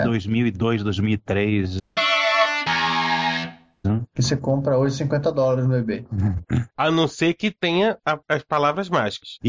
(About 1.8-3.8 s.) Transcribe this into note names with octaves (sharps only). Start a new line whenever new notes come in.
D4 E5 C#6
E2 G#5 A#5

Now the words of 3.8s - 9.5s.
Né? Que você compra hoje 50 dólares no eBay. A não ser que tenha a- as palavras mágicas.